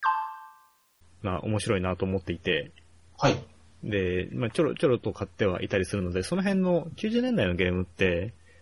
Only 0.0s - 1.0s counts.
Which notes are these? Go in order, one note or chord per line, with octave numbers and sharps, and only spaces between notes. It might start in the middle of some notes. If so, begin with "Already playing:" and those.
A5 C6 D6 G6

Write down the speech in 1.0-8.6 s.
が面白いなと思っていて、はい。で、まあちょろちょろと買ってはいたりするので、その辺の90年代のゲームって、